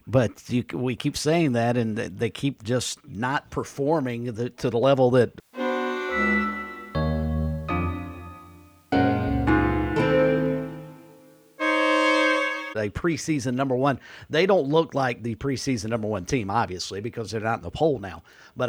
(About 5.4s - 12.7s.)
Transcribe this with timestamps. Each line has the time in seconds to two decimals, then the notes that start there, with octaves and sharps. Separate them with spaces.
5.56 B3 D4 F#4 C5
6.12 C#2 E6 B6
6.95 D#2 C#5
7.69 F2 D4 F4 D5 D#6
8.92 F#2 A#2 F3 G#3 A#3 C#4 F#5
9.27 C#2 A#2
9.47 G#2 E3 F4
9.96 D#3 C4 E4 A4
11.60 D#4 C5 C#5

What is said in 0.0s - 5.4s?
but you, we keep saying that, and they keep just not performing the, to the level that